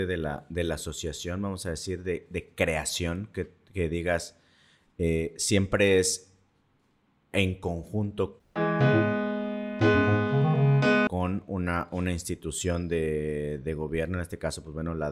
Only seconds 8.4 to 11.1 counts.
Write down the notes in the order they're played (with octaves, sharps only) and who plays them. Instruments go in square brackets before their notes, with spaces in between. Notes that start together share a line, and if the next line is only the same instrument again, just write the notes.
[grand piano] E3 G#3
[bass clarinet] C#3 [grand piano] G#3 B3
[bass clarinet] A2
[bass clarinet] A2 [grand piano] G#3 B3
[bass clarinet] F#2
G#2
C#3
D#3
C#3
[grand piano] G#3 B3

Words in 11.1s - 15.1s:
con una, una institución de, de, gobierno, en este caso, pues bueno, la